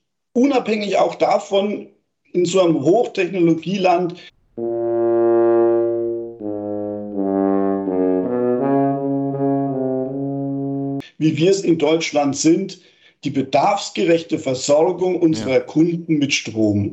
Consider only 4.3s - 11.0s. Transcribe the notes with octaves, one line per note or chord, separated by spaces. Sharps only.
A#2
G#2
G2
F#2
B2
C#3
C#3
C#3
C3
C#3